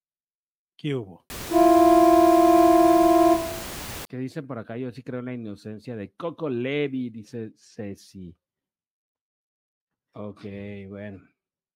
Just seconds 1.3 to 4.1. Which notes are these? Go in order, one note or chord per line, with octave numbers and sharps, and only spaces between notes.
E4 F4